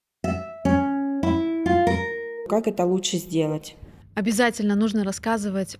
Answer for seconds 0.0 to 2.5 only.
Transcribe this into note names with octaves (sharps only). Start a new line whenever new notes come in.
E5
C#4
E4
F4
A#4